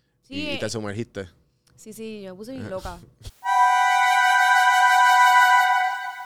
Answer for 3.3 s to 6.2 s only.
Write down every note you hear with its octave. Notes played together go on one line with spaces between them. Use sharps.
F#5 G5 B5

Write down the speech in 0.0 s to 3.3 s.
Sí, y- y te eh, sumergiste. Sí, sí, yo me puse bien loca.